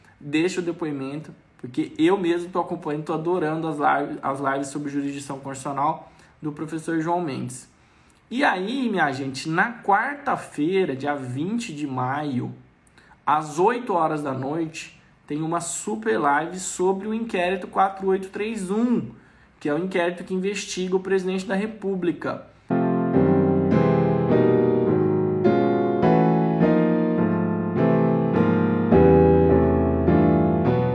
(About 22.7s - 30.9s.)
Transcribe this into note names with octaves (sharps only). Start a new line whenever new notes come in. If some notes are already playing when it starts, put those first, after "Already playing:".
Already playing: C3 F3 A3 C4 F4
F#2 D#3 G3 C4
C3 E3 G#3 C4
B2 G3 A#3 D#4
G#2 D#3 F#3
B2 G#3 C#4 F4
E3 A3 C#4 F#4 B4
F3 A#3 D#4
G#2 F3 A3
C3 E3 A3 C4
G#2 F3 A#3
E2 C#3 E3 G3 B3
E2 C3 E3 A3 C#4
G2 E3 A3 D4 F4
B2 F#3 B3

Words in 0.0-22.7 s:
deixa o depoimento, porque eu mesmo estou acompanhando, estou adorando as lives, as lives sobre jurisdição constitucional do professor João Mendes. E aí, minha gente, na quarta-feira, dia 20 de maio, às 8 horas da noite, tem uma super live sobre o inquérito 4831, que é o inquérito que investiga o presidente da República.